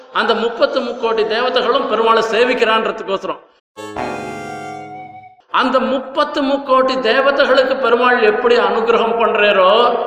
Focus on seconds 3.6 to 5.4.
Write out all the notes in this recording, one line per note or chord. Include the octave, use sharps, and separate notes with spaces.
G#2 A4 C#5
D2 B2 G4 F5 G#5
F#5